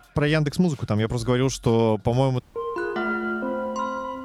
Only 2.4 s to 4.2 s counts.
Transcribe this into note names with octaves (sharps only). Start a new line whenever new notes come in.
A#4 C6
F4 G#4 B5 F#6
A3 E5 F#5 F6
C4 C5 B5
C6 F6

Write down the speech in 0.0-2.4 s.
про Яндекс Музыку там я просто говорил, что, по-моему,